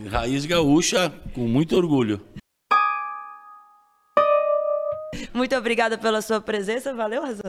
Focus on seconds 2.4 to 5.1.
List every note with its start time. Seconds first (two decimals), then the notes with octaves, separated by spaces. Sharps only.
2.71 G#5 D6 D#6
4.17 D5 D#5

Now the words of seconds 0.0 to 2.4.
Raiz gaúcha, com muito orgulho.